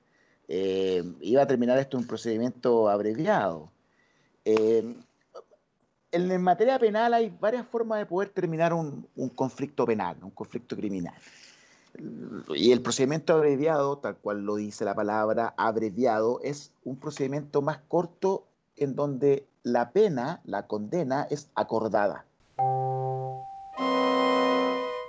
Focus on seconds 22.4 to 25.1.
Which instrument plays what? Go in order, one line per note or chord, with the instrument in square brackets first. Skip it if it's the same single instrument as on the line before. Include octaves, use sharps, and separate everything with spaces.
[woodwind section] C3 [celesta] G5
[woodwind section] F#3 A#3 C4 [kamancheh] B4 D#5 [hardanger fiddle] C6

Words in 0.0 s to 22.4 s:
eh, iba a terminar esto en un procedimiento abreviado. Eh, en, materia penal hay varias formas de poder terminar un conflicto penal, un conflicto criminal. Y el procedimiento abreviado, tal cual lo dice la palabra abreviado, es un procedimiento más corto en donde la pena, la condena, es acordada.